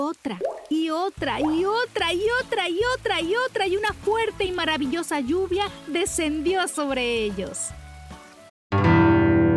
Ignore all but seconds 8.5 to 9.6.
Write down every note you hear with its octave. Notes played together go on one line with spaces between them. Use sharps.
G2
B2
E2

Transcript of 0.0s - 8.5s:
otra, y otra, y otra, y otra, y otra, y otra, y una fuerte y maravillosa lluvia descendió sobre ellos.